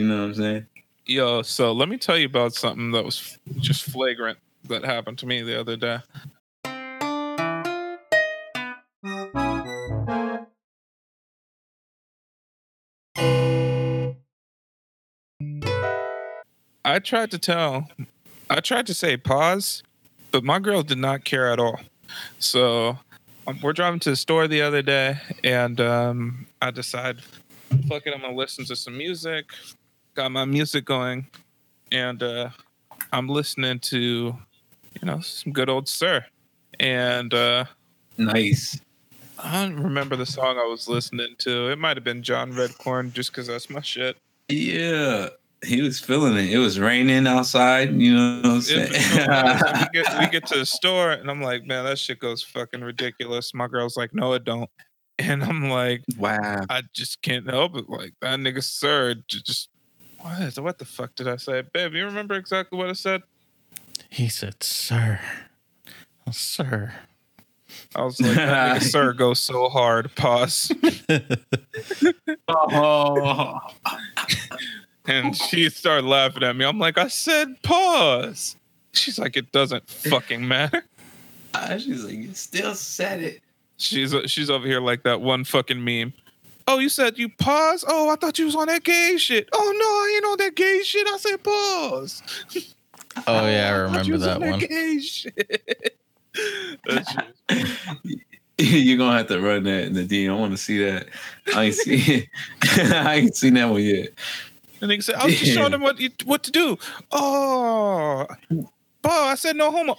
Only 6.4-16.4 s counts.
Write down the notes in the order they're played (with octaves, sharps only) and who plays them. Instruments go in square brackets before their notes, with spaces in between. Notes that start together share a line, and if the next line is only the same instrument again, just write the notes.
[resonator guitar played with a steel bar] C4
D4
E3
F4
D#5
B3
[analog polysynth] G3 D#6 A#6
B1 C#4 E4 G#5 D#6
B2 B6
C#2 A2
A3 A#3 C5 G#5
[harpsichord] C2 E3 C6
[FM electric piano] D3
[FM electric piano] G2 B2 C#5 [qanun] A4 B4
[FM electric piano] G4 [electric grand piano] D#5 E5 F#5